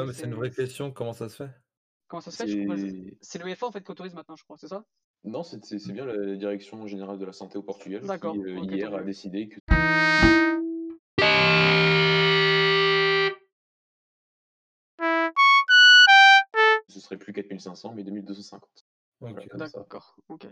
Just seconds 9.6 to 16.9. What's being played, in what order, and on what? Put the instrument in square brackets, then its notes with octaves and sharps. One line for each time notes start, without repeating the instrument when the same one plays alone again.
[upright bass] E3 [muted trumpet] D#4
[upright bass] E4
[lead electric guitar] G4 D#5
[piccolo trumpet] E4
C#6
F#6
G5
A4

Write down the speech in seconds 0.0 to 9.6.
Non mais c'est une vraie question, comment ça se fait? Comment ça se fait? C'est l'UEFA en fait qui autorise maintenant, je crois, c'est ça? Non, c'est bien la direction générale de la santé au Portugal qui, euh, hier, a décidé que